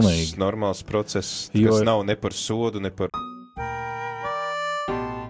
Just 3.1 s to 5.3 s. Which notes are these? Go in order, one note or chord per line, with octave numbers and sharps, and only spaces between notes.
F#3 B3 D#6
D2 A#2 A#4 G5 B5
E3 D5
A1 B2 G4 A5 C6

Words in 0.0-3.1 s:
Pilnīgi. normāls process, Jo- kas nav ne par sodu, ne par